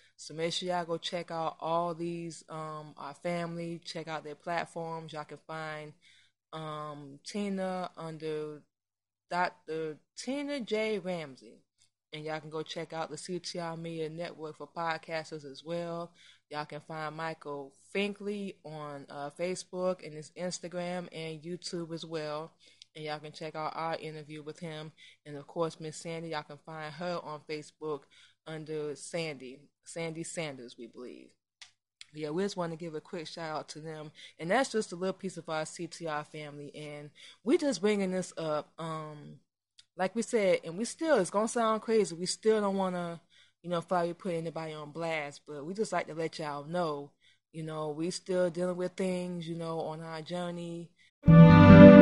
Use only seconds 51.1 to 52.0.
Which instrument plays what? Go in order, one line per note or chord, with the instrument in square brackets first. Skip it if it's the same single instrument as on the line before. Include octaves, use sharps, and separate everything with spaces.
[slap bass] E3 [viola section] B3 D4
[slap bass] G2
G3